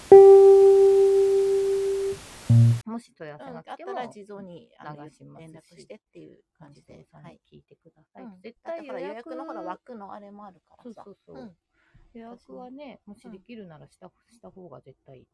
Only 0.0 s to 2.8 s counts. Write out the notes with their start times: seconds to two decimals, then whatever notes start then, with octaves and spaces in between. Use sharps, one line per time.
0.12 G4
2.50 A#2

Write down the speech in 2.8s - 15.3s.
もし問い合うん、あわせが来ても、ったら地蔵にあの流しますし連絡してっていう感じで。さんはい。に聞いてください。うん絶対だから予約のほら枠のあれもあるからさ。そうそうそう。うん予約はね、もしできるならした,、した方が絶対。